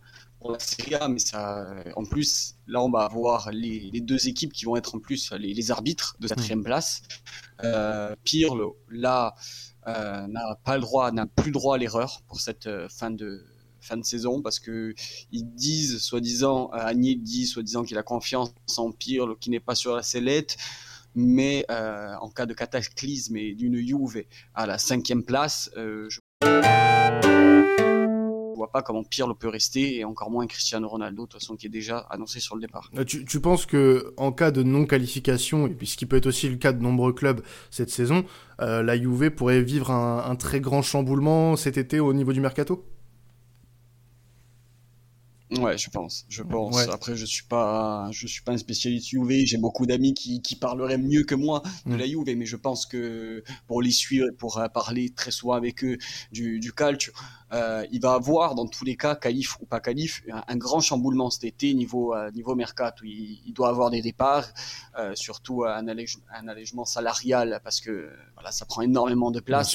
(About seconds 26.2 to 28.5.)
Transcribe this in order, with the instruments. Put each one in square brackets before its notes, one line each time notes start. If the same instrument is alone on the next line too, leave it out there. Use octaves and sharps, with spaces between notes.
[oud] E3 D4 [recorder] A4
[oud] E2 A#2 D3 [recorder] G5
[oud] F#2 D3 D4 [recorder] G4
[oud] A3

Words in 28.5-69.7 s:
vois pas comment Pirlo peut rester et encore moins Cristiano Ronaldo de toute façon qui est déjà annoncé sur le départ. Euh, tu, penses que en cas de non qualification et puis ce qui peut être aussi le cas de nombreux clubs cette saison, euh, la Juve pourrait vivre un très grand chamboulement cet été au niveau du mercato? Ouais, je pense. Je pense. Après, je suis pas, je suis pas un spécialiste Juve. J'ai beaucoup d'amis qui, qui parleraient mieux que moi de mm. la Juve, mais je pense que pour les suivre, pour euh, parler très souvent avec eux du, du calcio, euh, il va avoir dans tous les cas, qualif ou pas qualif, un, grand chamboulement cet été niveau euh, niveau mercato. Il, il, doit avoir des départs, euh, surtout un, allège, un allègement salarial parce que voilà, ça prend énormément de place.